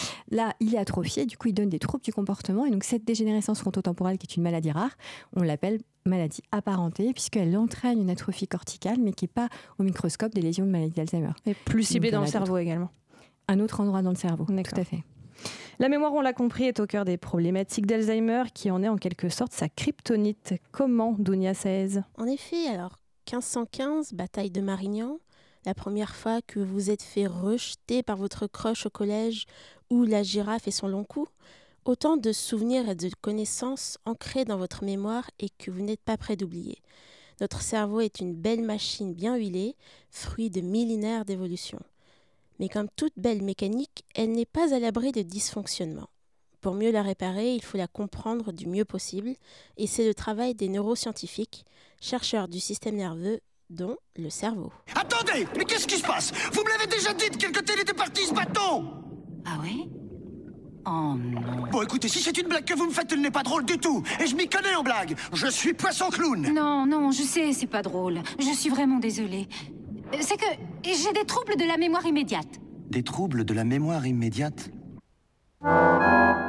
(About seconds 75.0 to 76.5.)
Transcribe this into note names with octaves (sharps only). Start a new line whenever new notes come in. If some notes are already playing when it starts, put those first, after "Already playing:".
F2 E3 D4
E2 G3 F4 G#5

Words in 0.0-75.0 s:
Là, il est atrophié, du coup, il donne des troubles du comportement. Et donc, cette dégénérescence frontotemporale, qui est une maladie rare, on l'appelle maladie apparentée, puisqu'elle entraîne une atrophie corticale, mais qui n'est pas au microscope des lésions de maladie d'Alzheimer. Et plus ciblée dans le cerveau également. Un autre endroit dans le cerveau, tout à fait. La mémoire, on l'a compris, est au cœur des problématiques d'Alzheimer, qui en est en quelque sorte sa kryptonite. Comment, Dounia Saez? En effet, alors 1515, bataille de Marignan, la première fois que vous êtes fait rejeter par votre crush au collège ou la girafe et son long cou, autant de souvenirs et de connaissances ancrés dans votre mémoire et que vous n'êtes pas prêt d'oublier. Notre cerveau est une belle machine bien huilée, fruit de millénaires d'évolution. Mais comme toute belle mécanique, elle n'est pas à l'abri de dysfonctionnements. Pour mieux la réparer, il faut la comprendre du mieux possible, et c'est le travail des neuroscientifiques, chercheurs du système nerveux dont le cerveau. Attendez Mais qu'est-ce qui se passe? Vous me l'avez déjà dit de quel côté il était parti ce bateau Ah ouais? Oh non. Bon écoutez, si c'est une blague que vous me faites, elle n'est pas drôle du tout. Et je m'y connais en blague. Je suis poisson clown. Non, non, je sais, c'est pas drôle. Je suis vraiment désolée. C'est que j'ai des troubles de la mémoire immédiate. Des troubles de la mémoire immédiate?